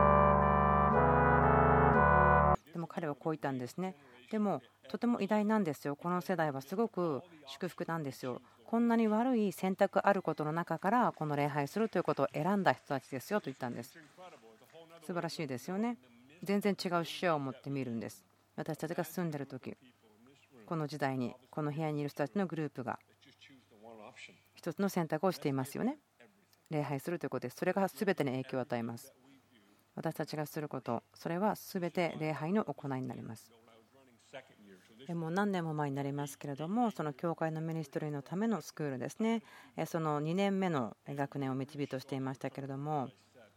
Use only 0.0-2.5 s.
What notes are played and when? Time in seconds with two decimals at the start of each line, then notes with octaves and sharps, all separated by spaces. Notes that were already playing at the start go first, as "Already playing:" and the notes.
Already playing: D2 D3 G3 D5
0.42 D5
0.92 D2 C#3 E3 B3 B4
1.43 A4
1.94 D2 D3 F#3 B4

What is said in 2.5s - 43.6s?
でも彼はこう言ったんですね。でもとても偉大なんですよ。この世代はすごく祝福なんですよ。こんなに悪い選択あることの中からこの礼拝するということを選んだ人たちですよと言ったんです。素晴らしいですよね。全然違う視野を持ってみるんです。私たちが住んでる時この時代にこの部屋にいる人たちのグループが一つの選択をしていますよね。礼拝するということです。それが全てに影響を与えます。私たちがすることそれは全て礼拝の行いになります。もう何年も前になりますけれどもその教会のミニストリーのためのスクールですね。その2年目の学年を導としていましたけれども